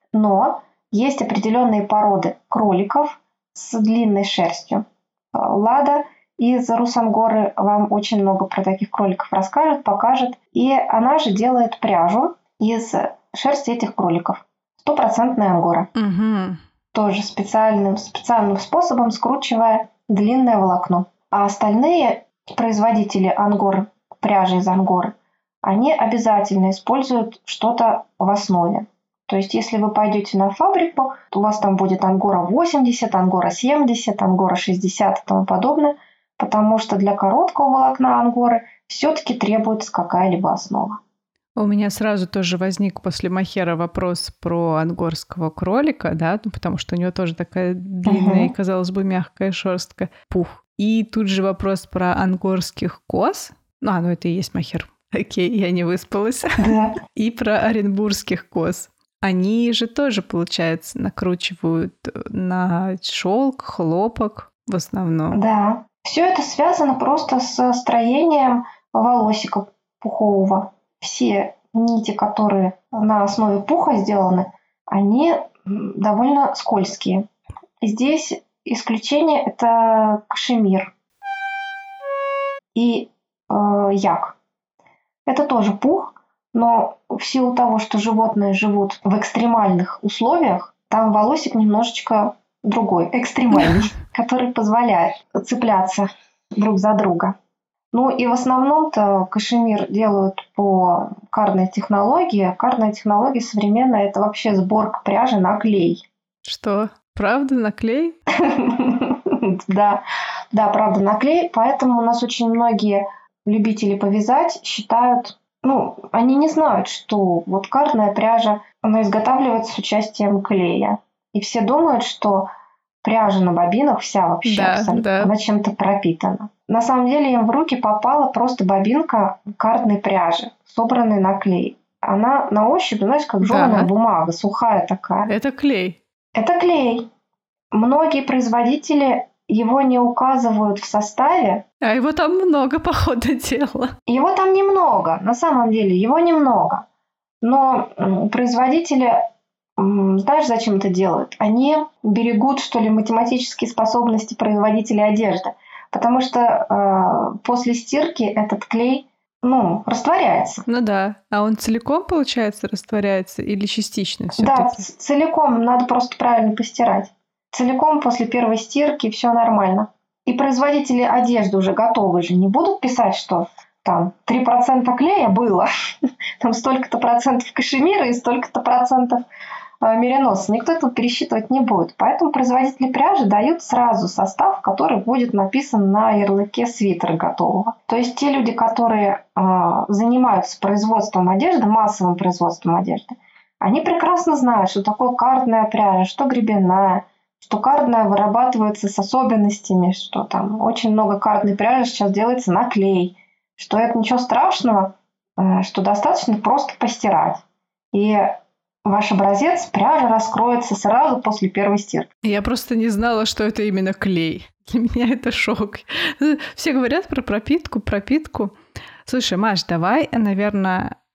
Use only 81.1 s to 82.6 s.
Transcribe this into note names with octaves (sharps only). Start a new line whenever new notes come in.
G5
C#5